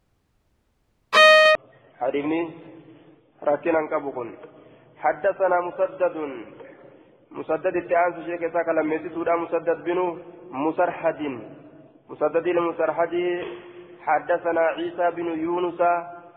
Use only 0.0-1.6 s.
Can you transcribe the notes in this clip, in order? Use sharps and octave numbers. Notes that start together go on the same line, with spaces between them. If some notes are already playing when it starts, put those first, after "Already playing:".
D#5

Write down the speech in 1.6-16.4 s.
Hadiifni rakkinan qabu kun. حدثنا مسدد مسدد التعانس شيخ ساك لم يسسودا مسدد بن مسرحد مسدد المسرحد حدثنا عيسى بن يونس